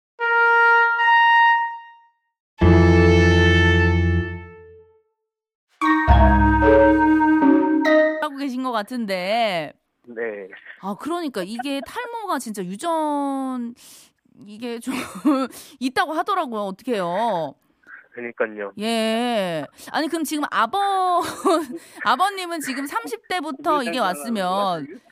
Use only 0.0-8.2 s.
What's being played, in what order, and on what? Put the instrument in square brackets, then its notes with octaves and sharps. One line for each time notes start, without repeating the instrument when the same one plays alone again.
[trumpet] A#4
A#5
[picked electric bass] F2 E3 [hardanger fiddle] A4
[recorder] D#4 [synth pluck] C#6 A#6
[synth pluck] C2 G#2 G#6 [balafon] E5 F5 A#5
[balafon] G#4 A4 C#5
[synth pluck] C#4 [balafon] F#4
[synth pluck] D#5 A#6 B6